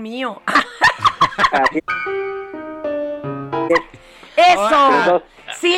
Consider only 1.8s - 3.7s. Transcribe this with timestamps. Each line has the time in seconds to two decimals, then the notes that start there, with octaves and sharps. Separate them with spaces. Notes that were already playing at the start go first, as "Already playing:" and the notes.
1.88 D#6 F#6 G6 C#7 D7
2.06 G4
2.53 D#4
2.84 D4
3.24 C#3
3.52 E4 A#4 G5 G#5 B5